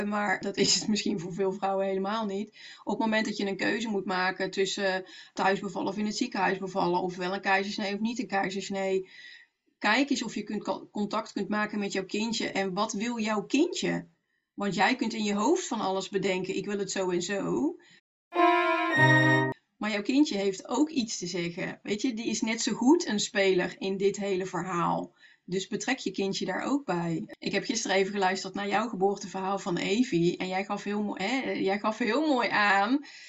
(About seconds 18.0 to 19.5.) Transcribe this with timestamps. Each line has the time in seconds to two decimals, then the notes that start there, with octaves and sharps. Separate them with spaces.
18.35 E4 F4
18.93 C3 D#4 A#6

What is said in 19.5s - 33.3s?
Maar jouw kindje heeft ook iets te zeggen. Weet je, die is net zo goed een speler in dit hele verhaal. Dus betrek je kindje daar ook bij. Ik heb gisteren even geluisterd naar jouw geboorteverhaal van Evie. En jij gaf heel, hè, jij gaf heel mooi aan